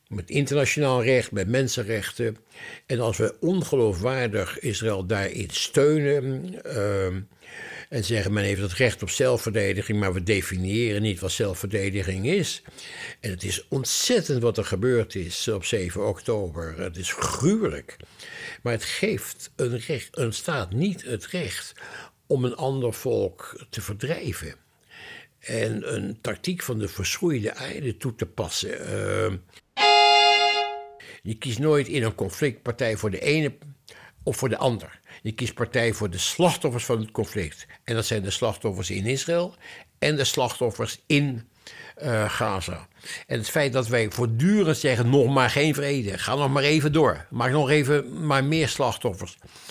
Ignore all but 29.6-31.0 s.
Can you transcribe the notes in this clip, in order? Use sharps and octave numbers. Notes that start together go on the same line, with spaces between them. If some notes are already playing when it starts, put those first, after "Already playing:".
G#4 F5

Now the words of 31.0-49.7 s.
je kiest nooit in een conflictpartij voor de ene of voor de ander. Je kiest partij voor de slachtoffers van het conflict. En dat zijn de slachtoffers in Israël en de slachtoffers in uh, Gaza. En het feit dat wij voortdurend zeggen: nog maar geen vrede, ga nog maar even door, maak nog even maar meer slachtoffers.